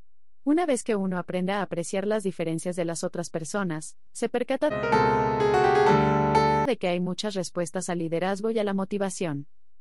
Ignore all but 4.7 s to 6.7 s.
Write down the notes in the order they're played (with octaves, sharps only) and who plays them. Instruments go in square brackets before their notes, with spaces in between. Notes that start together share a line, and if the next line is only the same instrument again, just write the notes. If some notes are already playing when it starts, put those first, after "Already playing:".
Already playing: [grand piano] C#2 B2 G#3 C4 D#5 E5
A#4
C#2 B2 G#3 C4 A4
G#4
F#4
G4
G#4
D2 D3 G3 A4
A4